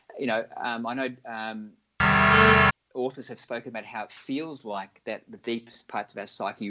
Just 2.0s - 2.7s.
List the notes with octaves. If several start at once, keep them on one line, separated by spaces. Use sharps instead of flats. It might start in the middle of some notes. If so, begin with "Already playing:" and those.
Already playing: E2 C3 D#3 G3
A3 A4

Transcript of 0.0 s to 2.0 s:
you know, um, I know um,